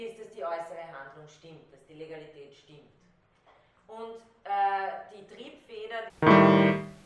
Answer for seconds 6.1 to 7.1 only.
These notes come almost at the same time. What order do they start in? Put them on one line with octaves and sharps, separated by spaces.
D#3 A2 G3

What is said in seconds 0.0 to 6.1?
ist, dass die äußere Handlung stimmt, dass die Legalität stimmt. Und äh, die Triebfeder,